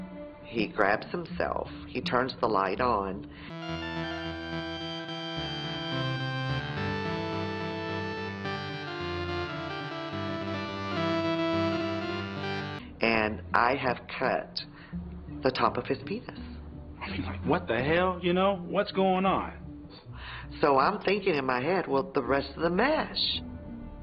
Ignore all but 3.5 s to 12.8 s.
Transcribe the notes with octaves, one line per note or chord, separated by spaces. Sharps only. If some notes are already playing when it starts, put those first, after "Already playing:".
Already playing: E3
F5
E2
A5
E3
G5
F5
G5
E2
E3
E3
E3 G5
D2
E3
C3
C3
D2
G2 A4
E3
G2
E3
G2
G2
D3 G4
D3
F4
F2
D3 F4
E4
D3
G4
D3
E4
G2 E4
G2
E4
D4
G2
F4
E3 E4
E3
E4
G2
F4
G2 E4
F4
G2
D3
G4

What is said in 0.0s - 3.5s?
He grabs himself, he turns the light on,